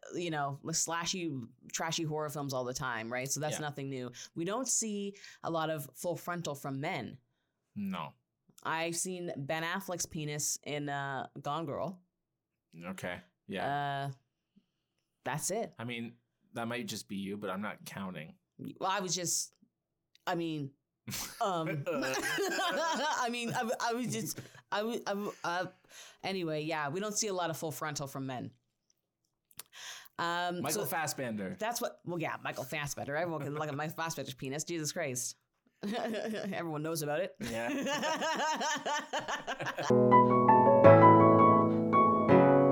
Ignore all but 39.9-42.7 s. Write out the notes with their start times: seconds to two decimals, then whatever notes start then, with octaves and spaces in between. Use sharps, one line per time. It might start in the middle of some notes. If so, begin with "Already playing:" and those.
Already playing: B2 G#3
40.11 B5
40.30 C#6
40.48 A5
40.66 C#5
40.84 A2 E3 B3 E4 C#5
41.02 B5
41.20 C#6
41.39 C#6
41.93 C#6
42.29 C#3 F#3 B3 F#4